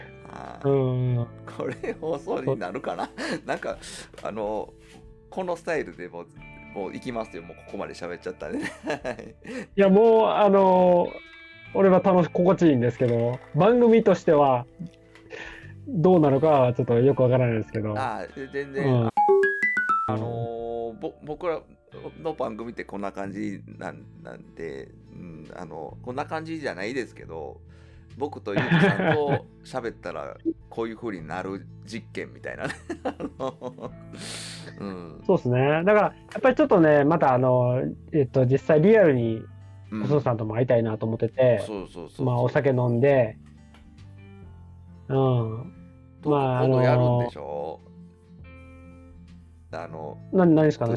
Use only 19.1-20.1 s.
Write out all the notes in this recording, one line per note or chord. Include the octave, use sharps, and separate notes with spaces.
G#5
G4
G#6
B6
F#6
E6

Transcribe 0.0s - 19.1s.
うん。これ放送になるかな？なんかあのこのスタイルでもうもう行きますよ。もうここまで喋っちゃったんで。ねはいいや、もう、あの俺は楽し、心地いいんですけど、番組としては、どうなのかはちょっとよくわからないですけど。あー全然、うん。